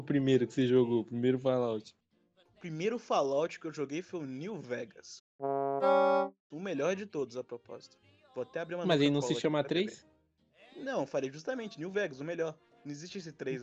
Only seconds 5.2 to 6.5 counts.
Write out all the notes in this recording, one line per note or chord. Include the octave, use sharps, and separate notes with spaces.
C#3
G3 C#4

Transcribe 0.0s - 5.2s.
primeiro que você jogou? O primeiro Fallout? O primeiro Fallout que eu joguei foi o New Vegas.